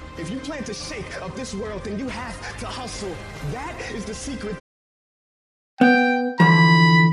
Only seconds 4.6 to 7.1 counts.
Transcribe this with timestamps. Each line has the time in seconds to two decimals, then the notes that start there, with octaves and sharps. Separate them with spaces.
5.81 B3 G5
6.40 D3 E3 F3 B5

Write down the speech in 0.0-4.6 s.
If you plan to shake up this world, then you have to hustle. That is the secret.